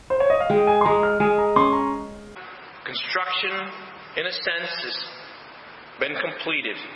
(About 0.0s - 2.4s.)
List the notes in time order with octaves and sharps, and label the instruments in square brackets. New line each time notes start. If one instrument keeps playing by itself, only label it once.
[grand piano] C5
C#5
D#5
F5
[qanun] G#3 [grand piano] G5
[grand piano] G#5
C6
[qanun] G#3 [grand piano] A#5
[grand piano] F6
[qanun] G#3 [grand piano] G#5
[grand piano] A#5
[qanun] C#4 [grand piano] C6
[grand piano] A#5